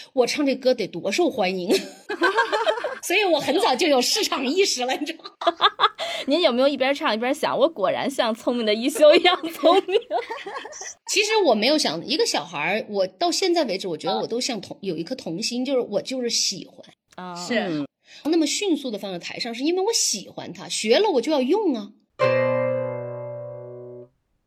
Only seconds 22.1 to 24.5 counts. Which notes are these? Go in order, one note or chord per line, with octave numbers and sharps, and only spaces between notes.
B2 G3 C5 D5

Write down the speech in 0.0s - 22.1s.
我唱这歌得多受欢迎，所以我很早就有市场意识了，你知道吗？您有没有一边唱一边想，我果然像聪明的一休一样聪明？其实我没有想一个小孩儿，我到现在为止，我觉得我都像童有一颗童心，就是我就是喜欢。啊，是嗯那么迅速的放在台上，是因为我喜欢它，学了我就要用啊。